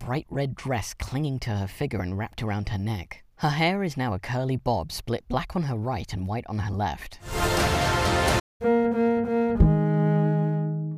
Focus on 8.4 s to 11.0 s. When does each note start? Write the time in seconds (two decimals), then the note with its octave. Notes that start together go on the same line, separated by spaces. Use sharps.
8.62 A#3
8.95 A#3
9.27 A#3
9.59 D#3 G#3